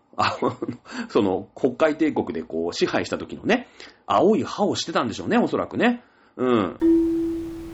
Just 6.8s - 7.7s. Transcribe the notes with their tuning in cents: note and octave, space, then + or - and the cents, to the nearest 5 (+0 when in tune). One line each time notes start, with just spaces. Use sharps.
E4 +5